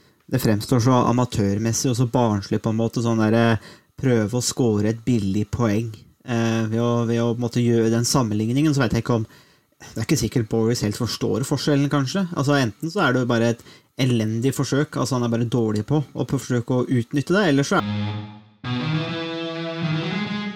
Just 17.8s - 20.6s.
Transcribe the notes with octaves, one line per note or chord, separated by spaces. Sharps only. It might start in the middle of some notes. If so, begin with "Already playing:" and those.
Already playing: G#2
B2
D#3
E3
E3
D#3
E3
F#3
G#3
G#3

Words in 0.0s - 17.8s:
Det fremstår så amatørmessig og så barnslig på en måte. Sånn derre prøve å score et billig poeng eh, ved, å, ved å måte gjøre den sammenligningen. Så vet jeg ikke om Det er ikke sikkert Boris helt forstår forskjellen, kanskje. Altså Enten så er det jo bare et elendig forsøk, altså han er bare dårlig på å forsøke å utnytte det, eller så